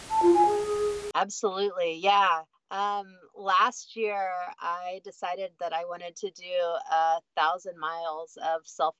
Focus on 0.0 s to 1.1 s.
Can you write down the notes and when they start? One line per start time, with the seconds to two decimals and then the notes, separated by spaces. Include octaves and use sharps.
0.10 A5
0.22 F4
0.34 G#5
0.46 G#4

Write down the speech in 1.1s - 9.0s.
Absolutely, yeah. Um, last year, I decided that I wanted to do a thousand miles of self